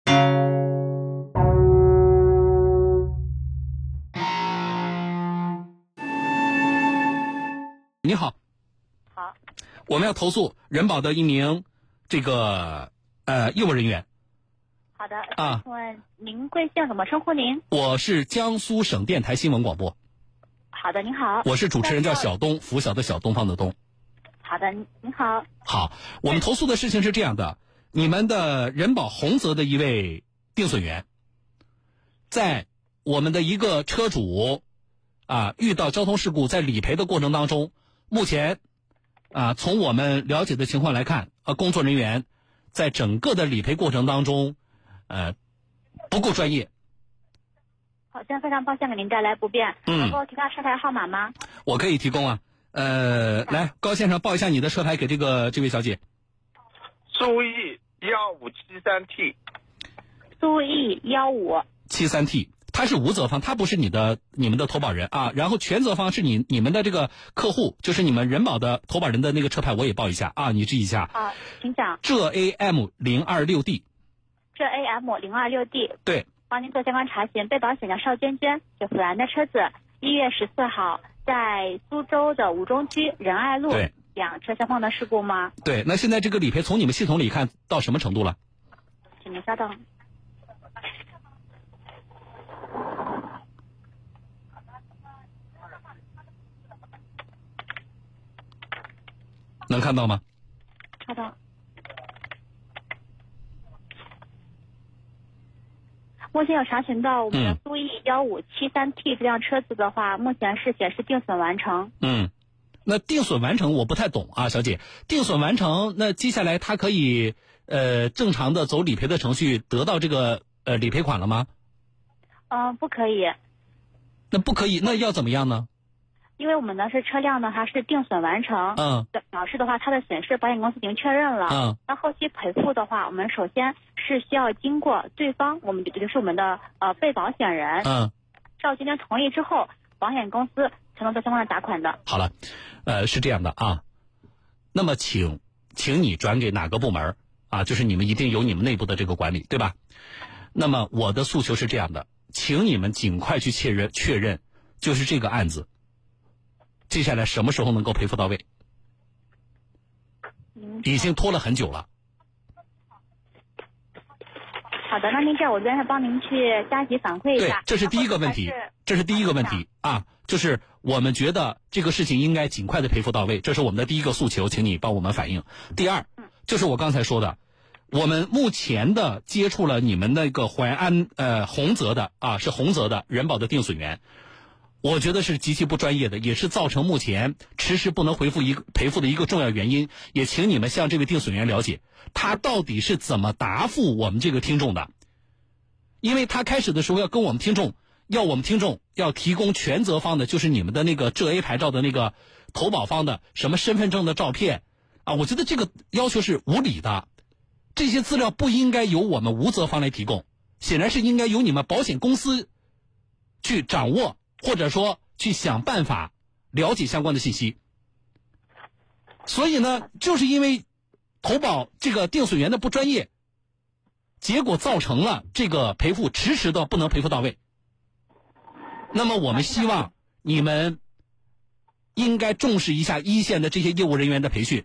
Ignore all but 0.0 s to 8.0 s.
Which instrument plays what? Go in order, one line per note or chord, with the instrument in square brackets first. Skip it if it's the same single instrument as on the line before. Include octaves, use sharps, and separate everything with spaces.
[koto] C#3 F#3 F5
[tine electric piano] A1 D2 C3 [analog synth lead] F#3
[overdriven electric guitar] F3 A#5
[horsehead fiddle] C#4 A5